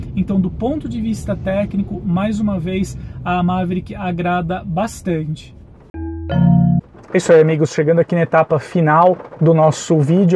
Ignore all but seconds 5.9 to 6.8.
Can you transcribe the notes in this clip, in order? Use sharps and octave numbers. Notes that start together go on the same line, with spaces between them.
E2
C#3 F3 A#3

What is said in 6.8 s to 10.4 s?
É isso aí, amigos, chegando aqui na etapa final do nosso vídeo.